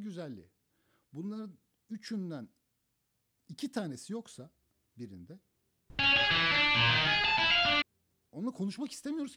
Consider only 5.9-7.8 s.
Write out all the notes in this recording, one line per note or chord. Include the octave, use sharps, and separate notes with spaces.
C#4
G#4
E3
D4
A#2
D#3
G#4
A5
E4
F5
D4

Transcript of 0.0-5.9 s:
güzelliğe. Bunların üçünden iki tanesi yoksa birinde